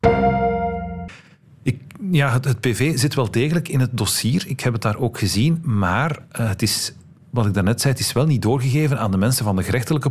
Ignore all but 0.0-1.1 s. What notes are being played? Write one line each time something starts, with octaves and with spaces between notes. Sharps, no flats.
C2 F2 A#4 F5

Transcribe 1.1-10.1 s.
Ik, ja, het, het, PV zit wel degelijk in het dossier. Ik heb het daar ook gezien. Maar uh, het is, wat ik daarnet zei, het is wel niet doorgegeven aan de mensen van de gerechtelijke